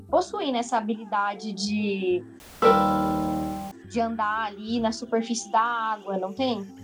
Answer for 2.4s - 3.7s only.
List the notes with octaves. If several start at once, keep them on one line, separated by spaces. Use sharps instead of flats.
D#2 F3 G3 A#4 B4 E6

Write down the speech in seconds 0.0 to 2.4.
possuem essa habilidade de,